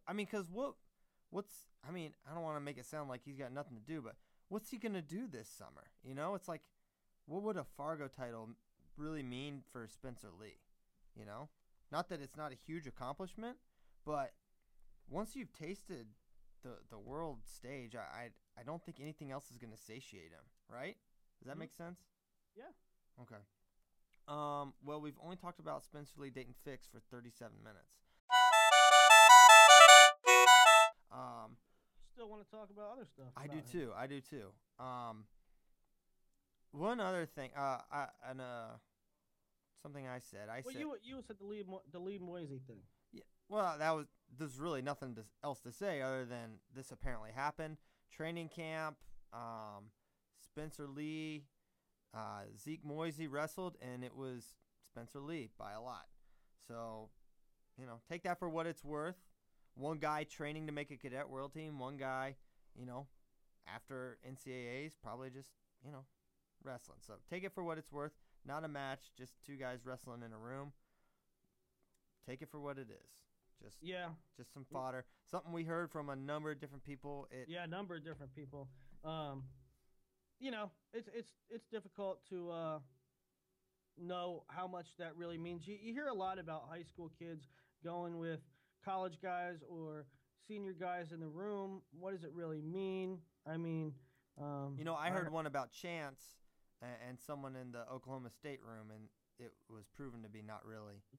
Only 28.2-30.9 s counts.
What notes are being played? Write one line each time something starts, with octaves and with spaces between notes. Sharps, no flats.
F#5 B5
E5 A5
D5 F#5
D5 F#5
E5 A5
F#5 B5
E5 A5
D5 F#5
E5
D5 F#5
F#4 B4
F#5 B5
E5 A5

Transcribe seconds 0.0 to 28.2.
I mean, cause what, what's? I mean, I don't want to make it sound like he's got nothing to do, but what's he gonna do this summer? You know, it's like, what would a Fargo title really mean for Spencer Lee? You know, not that it's not a huge accomplishment, but once you've tasted the the world stage, I I, I don't think anything else is gonna satiate him. Right? Does that Mhm. make sense? yeah. Okay. Um, well, we've only talked about Spencer Lee Daton Fix for 37 minutes.